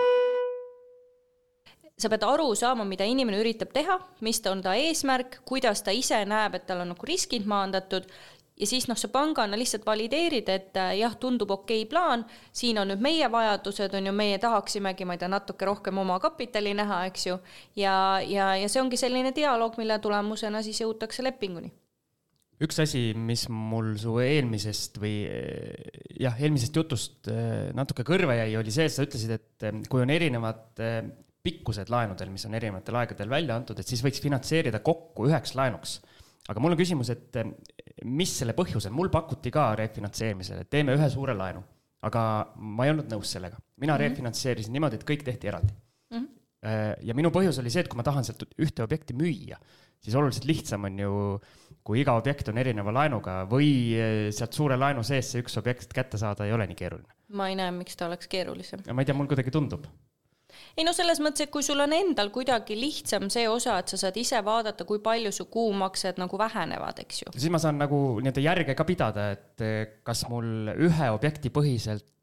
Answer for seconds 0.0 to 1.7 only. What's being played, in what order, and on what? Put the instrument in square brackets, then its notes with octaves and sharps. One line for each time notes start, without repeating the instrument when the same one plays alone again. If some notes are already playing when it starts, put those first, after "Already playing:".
Already playing: [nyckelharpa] B4